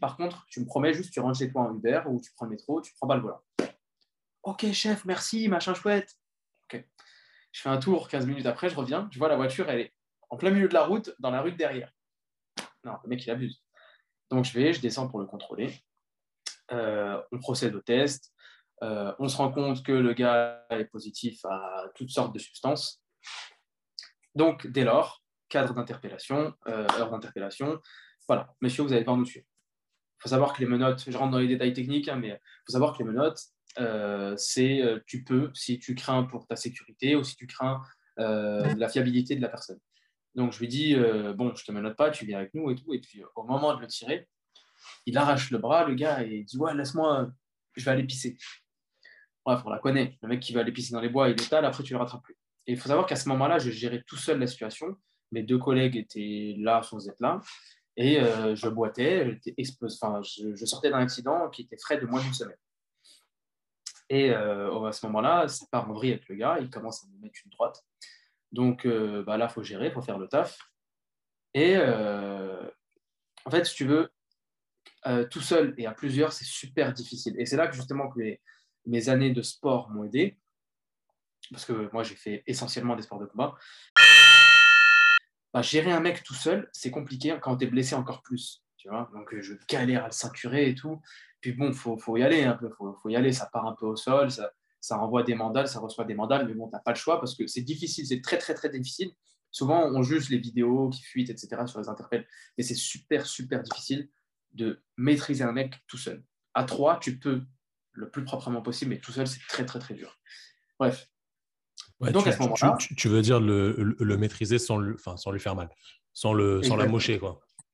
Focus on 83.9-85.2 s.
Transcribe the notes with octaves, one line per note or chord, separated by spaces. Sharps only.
F6 A6 A#6 D#7 E7 G7